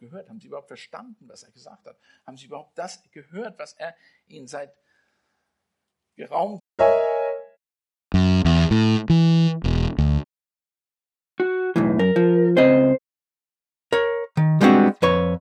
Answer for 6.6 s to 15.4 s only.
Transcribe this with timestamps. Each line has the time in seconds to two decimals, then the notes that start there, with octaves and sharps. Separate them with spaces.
6.79 A#4 C#5 D#5 E5 G#5
8.14 F#2
8.45 E2
8.71 A2
9.10 E3
9.64 E1
9.98 D2
11.40 F#4
11.76 B1 E2 A2 E3
11.99 F#2 A#4
12.16 F3
12.57 C#2 C4 C5 D#5
13.93 A#4 C#5
14.37 D#3
14.61 G3 G#3 B3 C4 D4 F#4
15.02 F2 B4 C#5